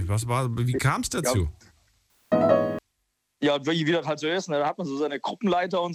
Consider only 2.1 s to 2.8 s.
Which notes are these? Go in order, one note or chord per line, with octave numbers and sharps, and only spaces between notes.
A#1 G#2 E3 G#3 B3 D#5
E5
C#5 D#5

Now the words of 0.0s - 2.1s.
Was war, wie kam es dazu?